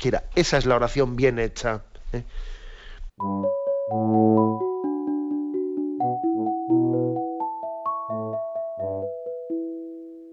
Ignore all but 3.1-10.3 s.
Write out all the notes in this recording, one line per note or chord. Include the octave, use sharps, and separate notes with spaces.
G2 B5
C#5
C#5
A2 F#5
F#5
B5
F#4
D4
D4
D4
F#4
D4
B2 F#5
E4
A2
F#5
B2 E4
B4
F#5
A5
E5
C#6
A2 E5
E5
E5
G2 E5
B4
B4
E4